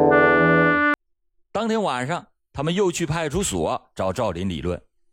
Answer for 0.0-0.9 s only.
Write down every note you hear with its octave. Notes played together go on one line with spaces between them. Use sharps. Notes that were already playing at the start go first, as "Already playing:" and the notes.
Already playing: E2 D3
D4
E3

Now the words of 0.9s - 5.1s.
当天晚上，他们又去派出所找赵林理论，